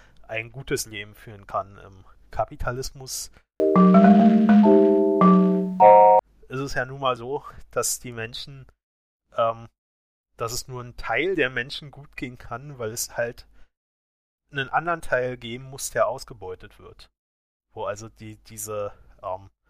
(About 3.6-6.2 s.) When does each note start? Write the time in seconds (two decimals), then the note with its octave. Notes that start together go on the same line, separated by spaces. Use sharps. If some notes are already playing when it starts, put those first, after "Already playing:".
Already playing: D#4 G4 A#4 D#5
3.76 F#3
3.94 G3
4.04 G#3
4.20 A3
4.49 G#3
4.63 D#4 G4 C5 E5 A5
5.21 F#3
5.80 C5 D#5 F#5 A#5